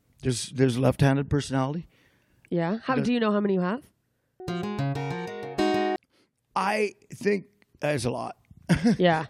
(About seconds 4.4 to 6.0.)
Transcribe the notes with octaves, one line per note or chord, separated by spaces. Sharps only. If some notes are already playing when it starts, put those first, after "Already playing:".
Already playing: F#4
F3
G#3
C#3
C#3 F#4 A#4
F3
G#3
C#3
G#3 D#4 F#4
G#3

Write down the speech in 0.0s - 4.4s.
there's there's left-handed personality. Yeah. How do you know how many you have?